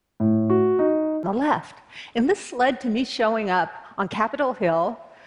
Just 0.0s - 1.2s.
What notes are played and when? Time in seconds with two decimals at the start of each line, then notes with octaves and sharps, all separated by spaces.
0.20 A2
0.50 F#4
0.79 D#4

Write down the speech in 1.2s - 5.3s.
the left. And this led to me showing up on Capitol Hill